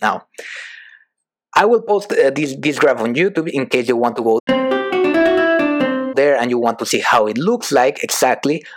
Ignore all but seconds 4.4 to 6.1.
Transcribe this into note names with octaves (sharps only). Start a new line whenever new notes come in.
C4
G4
F#4
D4
E4
F#4
E4
D4
C4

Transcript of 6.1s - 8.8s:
there and you want to see how it looks like exactly.